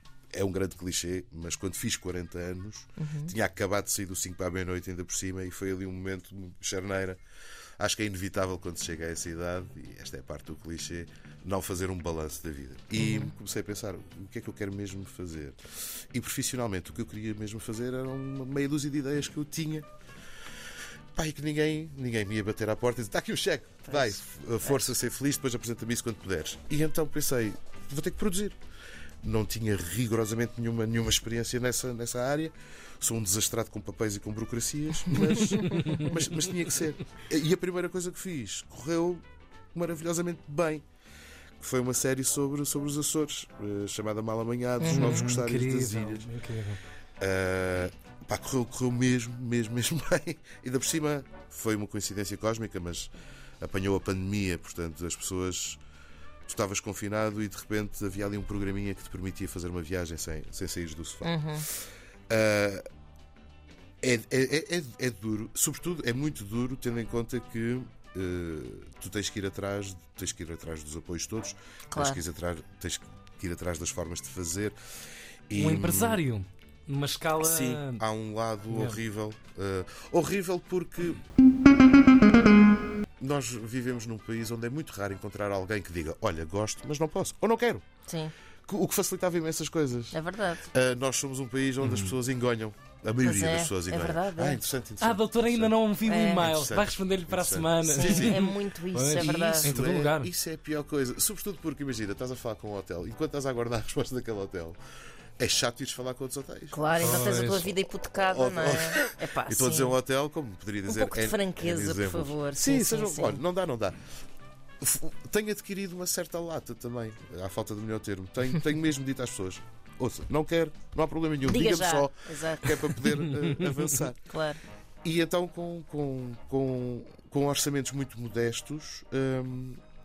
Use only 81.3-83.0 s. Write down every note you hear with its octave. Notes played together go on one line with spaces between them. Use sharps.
C4
C#4
C4
C#4
C4
G#3
A#3
G#3